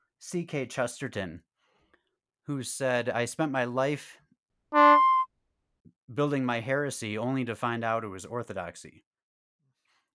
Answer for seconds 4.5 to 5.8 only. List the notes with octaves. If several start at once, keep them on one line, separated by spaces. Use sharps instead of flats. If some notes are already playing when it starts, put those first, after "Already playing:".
D4 C6